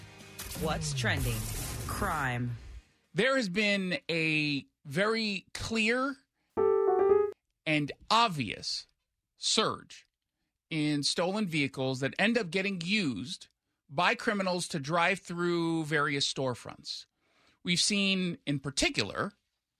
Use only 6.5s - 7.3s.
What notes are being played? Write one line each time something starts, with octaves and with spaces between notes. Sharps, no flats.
G4 A4
F#4
G4
G#4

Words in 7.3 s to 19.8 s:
and obvious surge in stolen vehicles that end up getting used by criminals to drive through various storefronts. We've seen, in particular,